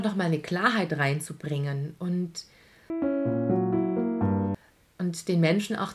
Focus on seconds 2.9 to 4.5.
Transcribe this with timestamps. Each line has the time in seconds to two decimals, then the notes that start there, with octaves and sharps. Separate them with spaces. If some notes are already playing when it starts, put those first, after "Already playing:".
Already playing: E4
3.02 C#4
3.25 A#2
3.49 F#3
3.72 E4
3.96 A#3
4.21 G2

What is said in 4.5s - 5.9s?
und den Menschen auch